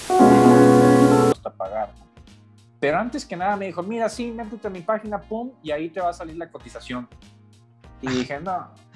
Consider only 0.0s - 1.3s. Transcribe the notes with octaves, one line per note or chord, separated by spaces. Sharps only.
F#4
B2 G#3 B3 C#4 F4
B3
C#4
C#4
C#4
A4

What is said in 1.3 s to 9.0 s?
hasta pagar, Pero antes que nada me dijo, mira, sí, métete a mi página, pum, y ahí te va a salir la cotización. Y dije, no,